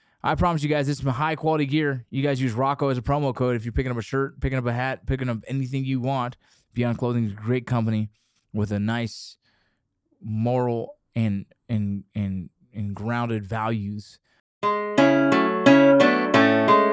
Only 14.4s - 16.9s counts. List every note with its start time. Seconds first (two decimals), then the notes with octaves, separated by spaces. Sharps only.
14.63 G#3
14.97 C#3 C#4 E4
15.32 F#3 A3
15.66 C#3 C#4 E4
16.00 F#3 A3 B3 D4
16.34 A2 A3 C#4
16.68 G#3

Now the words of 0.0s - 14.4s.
I promise you guys, it's some high quality gear. You guys use Rocco as a promo code if you're picking up a shirt, picking up a hat, picking up anything you want. Beyond Clothing is a great company with a nice moral and and and and grounded values.